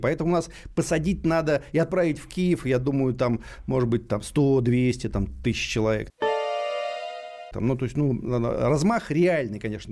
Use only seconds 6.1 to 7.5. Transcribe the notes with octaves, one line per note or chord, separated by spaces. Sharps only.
A4 B4 D5 D#5 F5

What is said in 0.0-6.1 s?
Поэтому у нас посадить надо и отправить в Киев, я думаю, там, может быть, там 100-200 там, тысяч человек.